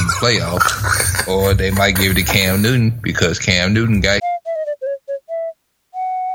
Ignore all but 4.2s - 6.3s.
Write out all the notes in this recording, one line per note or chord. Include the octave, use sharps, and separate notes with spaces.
F5
E5
D#5
D5
C5
C#5
C#5
E5
F#5